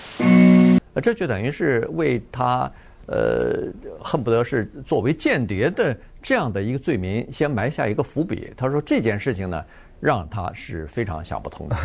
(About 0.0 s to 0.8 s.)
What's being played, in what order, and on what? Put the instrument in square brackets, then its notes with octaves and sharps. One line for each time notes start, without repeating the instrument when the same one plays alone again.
[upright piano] B2 [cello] F#3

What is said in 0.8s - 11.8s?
这就等于是为他，呃，恨不得是作为间谍的这样的一个罪名，先埋下一个伏笔。他说这件事情呢，让他是非常想不通的。